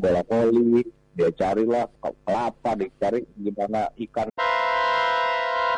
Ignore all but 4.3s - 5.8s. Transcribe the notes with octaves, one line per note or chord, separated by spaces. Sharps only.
B4 C5 E5 F5 A#5 C6